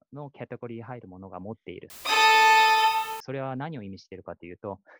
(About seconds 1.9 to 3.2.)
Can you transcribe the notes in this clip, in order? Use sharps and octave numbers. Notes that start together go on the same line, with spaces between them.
A4 D#6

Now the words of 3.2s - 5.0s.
それは何を意味しているかというと、